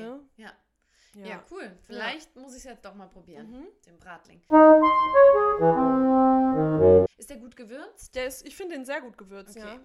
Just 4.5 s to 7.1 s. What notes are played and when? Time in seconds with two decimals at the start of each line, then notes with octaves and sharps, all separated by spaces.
4.51 D#4
4.83 C6
5.15 C#5
5.34 G#4
5.59 E3
5.76 C4
6.54 D#3
6.76 F#2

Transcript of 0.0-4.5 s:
Ne? Ja. Ja. ja. cool. Vielleicht muss ich es jetzt doch mal probieren, Mhm. den Bratling.